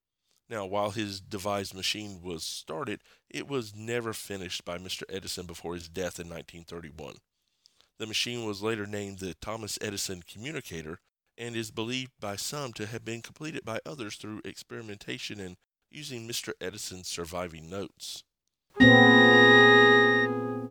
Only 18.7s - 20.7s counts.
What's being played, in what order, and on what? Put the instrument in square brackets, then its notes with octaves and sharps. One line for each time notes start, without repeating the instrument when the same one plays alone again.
[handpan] A#2 B3 C4 [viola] G#4 [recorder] A#6